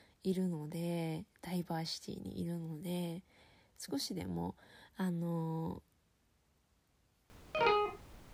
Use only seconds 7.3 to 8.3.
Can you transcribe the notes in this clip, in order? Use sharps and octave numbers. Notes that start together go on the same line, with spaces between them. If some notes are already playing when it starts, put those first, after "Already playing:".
D#5
A#4
G#4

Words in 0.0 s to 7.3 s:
いるのでダイバーシティにいるので少しでもあの